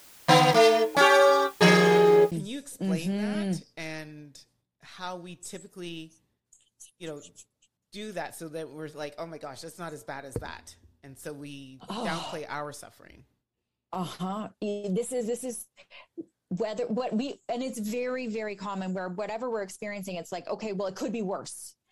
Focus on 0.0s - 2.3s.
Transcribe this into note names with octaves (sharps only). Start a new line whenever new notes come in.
D3 B3
A3
C#4 G4
D#2 F3 G#4